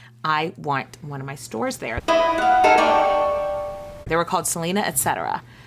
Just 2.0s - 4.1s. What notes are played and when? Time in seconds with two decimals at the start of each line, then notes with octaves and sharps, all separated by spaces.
2.08 E4 D#5
2.38 F5 F#5
2.64 D#4 A4 A#4 G#5
2.78 D5 G5 C#6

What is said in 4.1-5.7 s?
They were called Selena, etc.